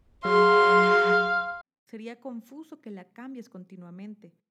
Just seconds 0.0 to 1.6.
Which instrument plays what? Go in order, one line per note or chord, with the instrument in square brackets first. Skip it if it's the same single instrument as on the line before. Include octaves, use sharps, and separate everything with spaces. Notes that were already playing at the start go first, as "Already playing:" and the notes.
[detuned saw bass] F#3 [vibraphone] G#4 [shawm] F5 [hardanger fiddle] C6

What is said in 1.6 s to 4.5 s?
Sería confuso que la cambies continuamente,